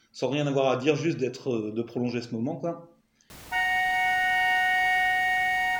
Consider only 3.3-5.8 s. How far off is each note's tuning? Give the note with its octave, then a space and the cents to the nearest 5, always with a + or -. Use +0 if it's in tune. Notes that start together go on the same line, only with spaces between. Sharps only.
F#5 +0 A#5 +0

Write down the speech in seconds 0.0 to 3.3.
sans rien avoir à dire, juste d'être, euh, de prolonger ce moment, quoi.